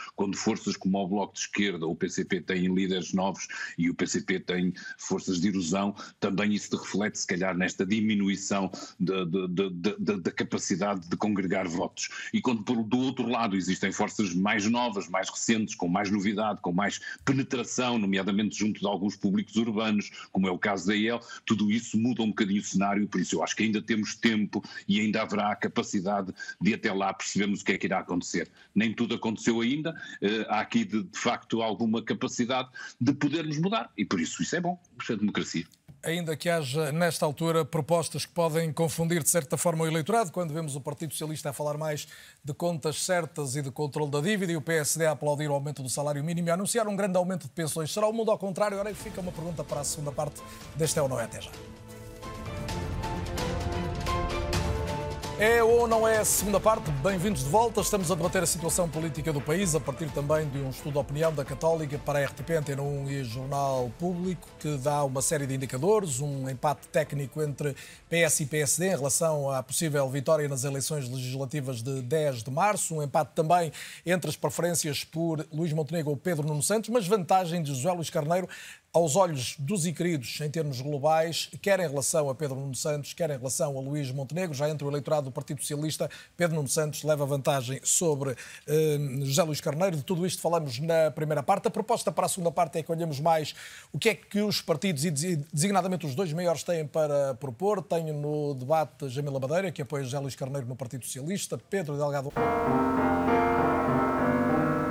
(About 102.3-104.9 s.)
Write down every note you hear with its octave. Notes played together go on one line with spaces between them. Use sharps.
F1 A#3
C3
F2
F3 A#3
F1
C3
G1
D#3